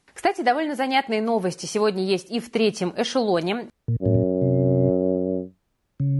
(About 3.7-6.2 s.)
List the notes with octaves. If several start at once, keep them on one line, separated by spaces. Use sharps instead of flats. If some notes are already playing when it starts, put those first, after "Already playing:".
A#2
F#2 A2
A#2
C3
C#3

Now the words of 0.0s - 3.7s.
Кстати, довольно занятные новости сегодня есть и в третьем эшелоне.